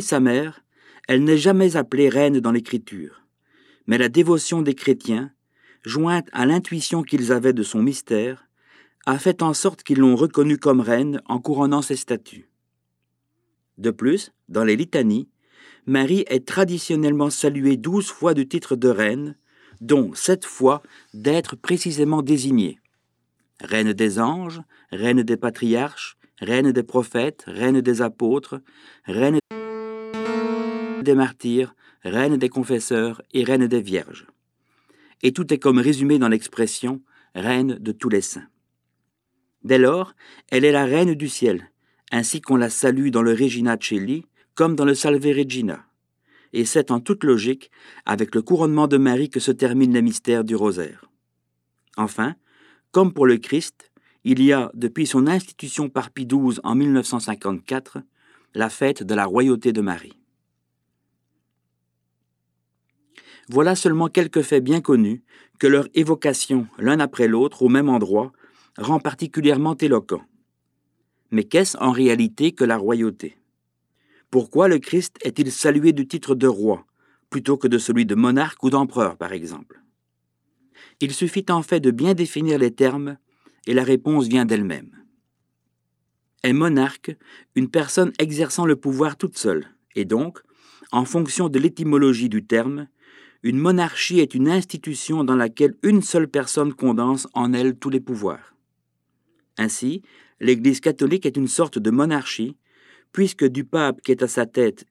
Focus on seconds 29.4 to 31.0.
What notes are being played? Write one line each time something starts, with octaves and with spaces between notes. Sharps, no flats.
A3
A3
A#3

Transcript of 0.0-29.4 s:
sa mère, elle n'est jamais appelée reine dans l'Écriture, mais la dévotion des chrétiens, jointe à l'intuition qu'ils avaient de son mystère, a fait en sorte qu'ils l'ont reconnue comme reine en couronnant ses statuts. De plus, dans les litanies, Marie est traditionnellement saluée douze fois du titre de reine, dont sept fois d'être précisément désignée. Reine des anges, reine des patriarches, reine des prophètes, reine des apôtres, reine